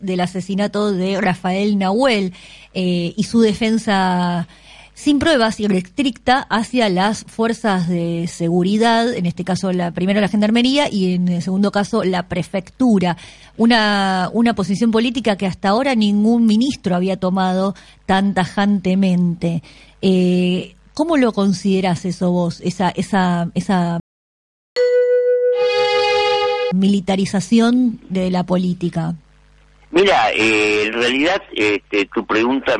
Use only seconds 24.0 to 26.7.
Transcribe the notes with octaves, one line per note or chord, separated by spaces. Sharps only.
B4
G#4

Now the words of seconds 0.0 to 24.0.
del asesinato de Rafael Nahuel eh, y su defensa sin pruebas y restricta hacia las fuerzas de seguridad, en este caso la primero la gendarmería y en el segundo caso la prefectura. Una, una posición política que hasta ahora ningún ministro había tomado tan tajantemente. Eh, ¿Cómo lo consideras eso vos, esa, esa, esa